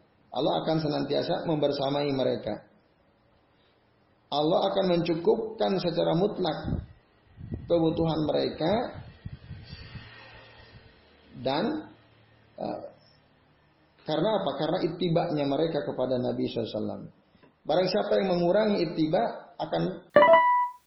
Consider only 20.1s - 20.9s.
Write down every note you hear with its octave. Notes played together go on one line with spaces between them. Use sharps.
D5
B5
E5
B5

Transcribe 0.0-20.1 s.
Allah akan senantiasa membersamai mereka. Allah akan mencukupkan secara mutlak kebutuhan mereka dan uh, karena apa? Karena itibaknya mereka kepada Nabi SAW. Barang siapa yang mengurangi itibak akan